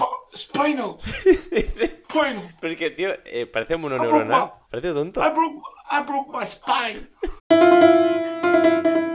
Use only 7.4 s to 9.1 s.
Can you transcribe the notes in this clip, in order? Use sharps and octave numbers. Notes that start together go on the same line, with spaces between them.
E4
F4
F4
E4
F4
E4
E4
E4
E4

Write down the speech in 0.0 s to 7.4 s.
Sp- Spinal. Spinal. Pero es que, tío, eh, parece mononeuronal. Parece tonto. I broke, I broke my spine.